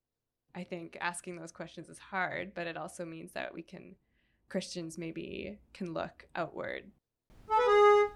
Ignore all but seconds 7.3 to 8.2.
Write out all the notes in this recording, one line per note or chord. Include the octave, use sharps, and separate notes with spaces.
A4
B4
G#4